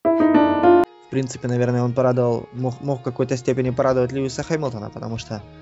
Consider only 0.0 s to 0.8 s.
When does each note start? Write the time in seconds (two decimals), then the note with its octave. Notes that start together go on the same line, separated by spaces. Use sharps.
0.05 E4
0.20 D#4
0.34 D4
0.63 F4